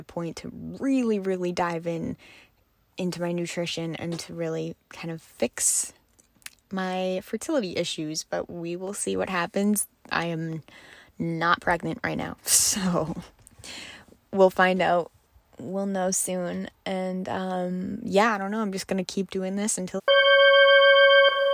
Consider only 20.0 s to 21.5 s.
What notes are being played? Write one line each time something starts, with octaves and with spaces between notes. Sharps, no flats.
C#5 G6